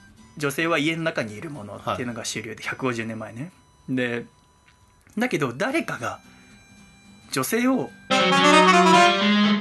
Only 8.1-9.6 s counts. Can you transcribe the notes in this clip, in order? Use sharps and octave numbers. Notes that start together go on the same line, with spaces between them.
G3 C4
F#3
C#4
F#3
D4
D#4
F#4
F4
E4
G3 F4
G#3
A3